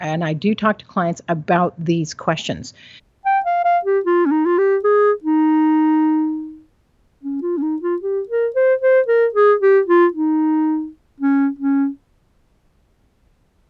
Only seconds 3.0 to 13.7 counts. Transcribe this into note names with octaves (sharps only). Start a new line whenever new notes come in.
G5
F5
F5
G4
F4
C#4
D#4
F4
G4
G#4
D#4
C#4
F4
C#4
D#4
F4
G4
A#4
C5
C5
A#4
G#4
G4
F4
D#4
C#4
C#4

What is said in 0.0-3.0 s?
And I do talk to clients about these questions.